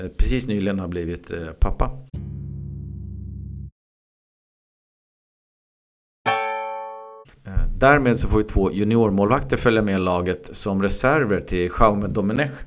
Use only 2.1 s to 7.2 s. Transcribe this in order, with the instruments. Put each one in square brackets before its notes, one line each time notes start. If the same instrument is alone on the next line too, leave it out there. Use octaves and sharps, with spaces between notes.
[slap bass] C#2 G2 C#3 F3
[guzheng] A4 C#5 G5 A5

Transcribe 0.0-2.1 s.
precis nyligen har blivit eh, pappa.